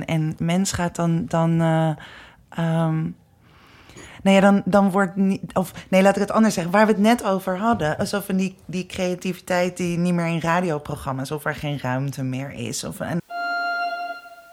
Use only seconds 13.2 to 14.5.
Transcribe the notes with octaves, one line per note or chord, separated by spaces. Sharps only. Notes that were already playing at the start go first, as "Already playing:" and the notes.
F5 F6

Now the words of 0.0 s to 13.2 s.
en mens gaat dan. dan uh, um, nou ja, dan, dan wordt niet. Of nee, laat ik het anders zeggen. Waar we het net over hadden. Alsof die, die creativiteit die niet meer in radioprogramma's. of er geen ruimte meer is. Of, en